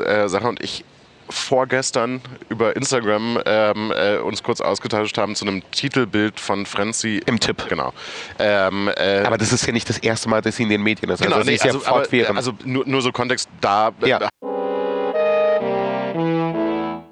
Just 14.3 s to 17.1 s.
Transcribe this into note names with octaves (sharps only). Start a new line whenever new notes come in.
G3 C4 C#4 G#4 B4
G#3 A4 A#4 D#5
C3 G3 A#3
E3
E2 A3 E4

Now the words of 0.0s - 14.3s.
äh, Sarah und ich vorgestern über Instagram ähm, äh, uns kurz ausgetauscht haben zu einem Titelbild von Frenzy. Im Tipp. Genau. Ähm, äh, Aber das ist ja nicht das erste Mal, dass sie in den Medien ist. Genau, also nee, ist ja also, aber, fortwährend. also nur, nur so Kontext, da äh, Ja.